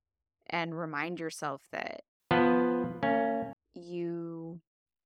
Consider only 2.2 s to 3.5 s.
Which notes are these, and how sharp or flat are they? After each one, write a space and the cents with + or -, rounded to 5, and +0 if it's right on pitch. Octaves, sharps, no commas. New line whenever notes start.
F3 +0 B3 +0 A5 +15
A#3 -40 C#4 +0